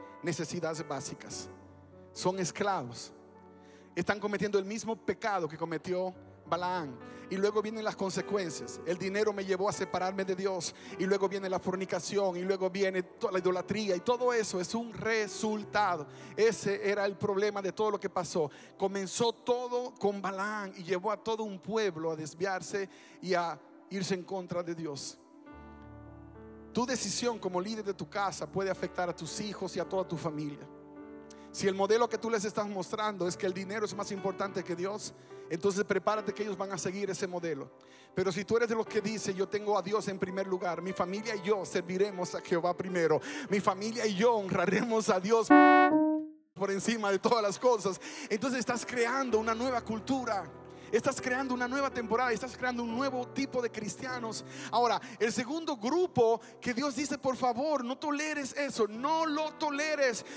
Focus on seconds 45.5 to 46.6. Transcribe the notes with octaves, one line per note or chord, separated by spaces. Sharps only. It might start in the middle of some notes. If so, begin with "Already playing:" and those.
Already playing: D4 F#4
D#4